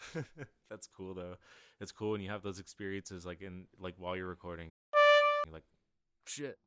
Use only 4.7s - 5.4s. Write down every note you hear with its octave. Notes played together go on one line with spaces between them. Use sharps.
D5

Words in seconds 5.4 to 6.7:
You're like, shit.